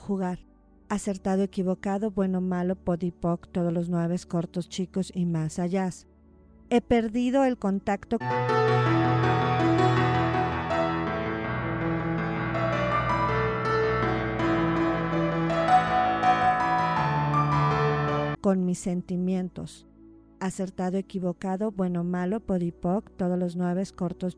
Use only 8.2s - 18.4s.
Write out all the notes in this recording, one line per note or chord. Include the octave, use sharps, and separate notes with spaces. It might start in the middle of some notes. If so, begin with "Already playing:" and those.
Already playing: B2 A5
B2 B4
B2 A4
B2 F#4
E2 E4
B2
E2 F#4
B2
B2 E4
B2 F#4
E2 F#4
E2 E4
E2 F#4
E2
E2 E5
E2
A2
A2
B1
E3
E3
E3
A2
B1
B1 E5
B1 D5
B1 D6
A2 B5
B1 A4
B1
B1 A4
B1
A2 F#4
A2
A1 E4
E3
A1 E4
E3
E3 D5
E3
A1 E5
A1 F#5
A1
A1
A1 F#5
A1 F#5
A1 B5
A1 B5
D2 A5
D3
D3 D6
D2 B5
D2 A4
D3
D3 D5